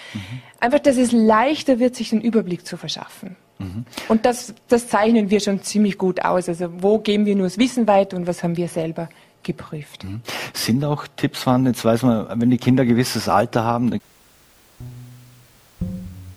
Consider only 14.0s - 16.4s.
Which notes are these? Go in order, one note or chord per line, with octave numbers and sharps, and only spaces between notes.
B2
G#2 F3 F#3
F#2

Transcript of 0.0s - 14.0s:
Mhm. Einfach, dass es leichter wird, sich einen Überblick zu verschaffen. Mhm. Und das, das zeichnen wir schon ziemlich gut aus. Also, wo geben wir nur das Wissen weiter und was haben wir selber geprüft. Mhm. Sind auch Tipps vorhanden, jetzt weiß man, wenn die Kinder ein gewisses Alter haben, dann